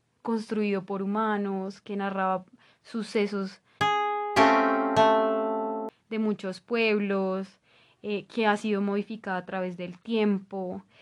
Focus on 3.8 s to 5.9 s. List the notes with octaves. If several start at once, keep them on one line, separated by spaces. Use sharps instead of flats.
G#4
A3 C4 C#4 F4 G4
A3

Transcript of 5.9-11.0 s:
de muchos pueblos, eh, que ha sido modificada a través del tiempo.